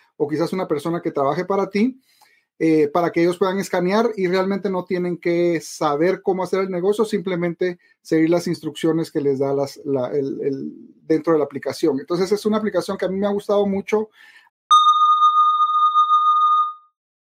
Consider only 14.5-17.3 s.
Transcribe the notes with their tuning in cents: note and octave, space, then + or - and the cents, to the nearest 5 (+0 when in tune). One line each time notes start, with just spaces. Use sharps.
D#6 -25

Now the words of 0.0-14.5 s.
o quizás una persona que trabaje para ti eh, para que ellos puedan escanear y realmente no tienen que saber cómo hacer el negocio, simplemente seguir las instrucciones que les da el, dentro de la aplicación. Entonces es una aplicación que a mí me ha gustado mucho,